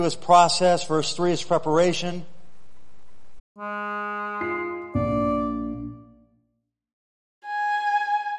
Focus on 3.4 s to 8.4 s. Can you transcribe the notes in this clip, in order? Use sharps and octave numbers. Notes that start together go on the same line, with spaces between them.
G#3
F4 C7
A#1 D5
G#5